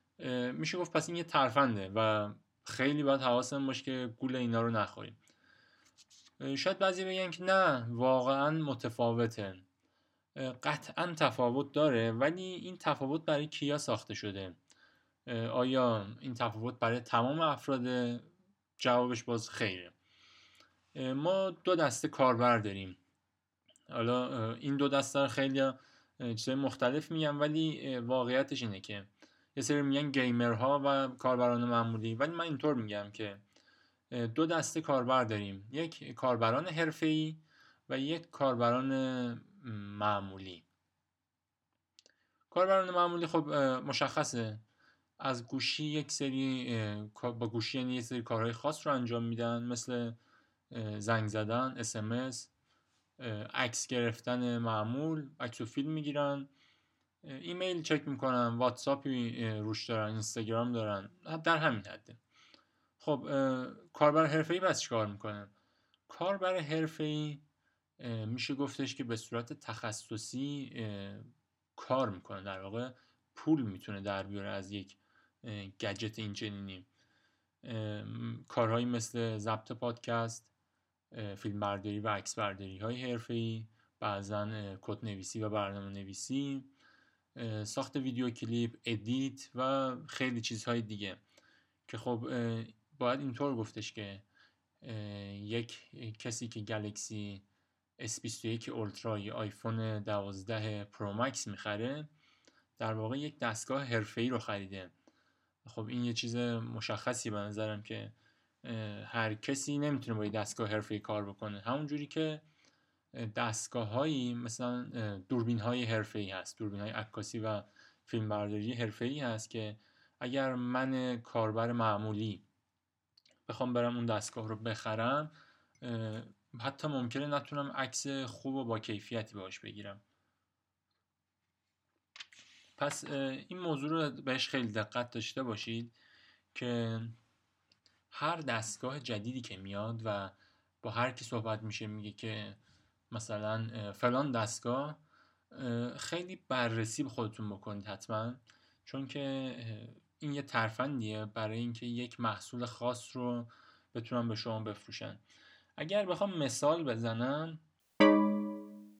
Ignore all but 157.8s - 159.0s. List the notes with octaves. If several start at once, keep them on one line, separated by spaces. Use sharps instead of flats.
G#3 D#4 C#5 B5 D6